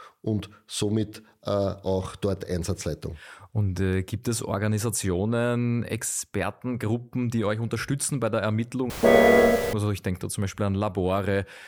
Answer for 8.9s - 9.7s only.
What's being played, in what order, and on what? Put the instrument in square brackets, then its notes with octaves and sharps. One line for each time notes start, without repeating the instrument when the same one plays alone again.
[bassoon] C#2 [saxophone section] G3 B3 C#5 [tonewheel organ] A#3 [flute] E5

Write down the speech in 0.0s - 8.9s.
und somit äh, auch dort Einsatzleitung. Und äh, gibt es Organisationen, Expertengruppen, die euch unterstützen bei der Ermittlung?